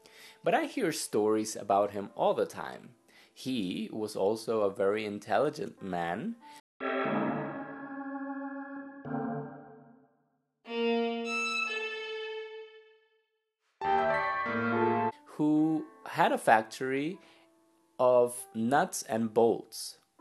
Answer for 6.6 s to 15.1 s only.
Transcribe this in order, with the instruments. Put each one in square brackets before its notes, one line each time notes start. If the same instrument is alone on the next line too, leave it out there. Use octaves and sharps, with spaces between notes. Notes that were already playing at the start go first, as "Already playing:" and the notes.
[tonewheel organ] C4 G4 A4 C#5 D#5 E5
D3 G#3 A#3 C#4 D#4 E4
C#4
D3 A#3 C4
[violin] A#3
E6
A4
[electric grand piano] D#2 A5 [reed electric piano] G4 [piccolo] G5
[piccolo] E5 [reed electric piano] E6 [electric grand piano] G6
[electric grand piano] D5 B6 [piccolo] C#6
[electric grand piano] A2 A#3 [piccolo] F6
[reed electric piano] F4 G#4 A4 [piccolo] A5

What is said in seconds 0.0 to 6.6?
But I hear stories about him all the time. He was also a very intelligent man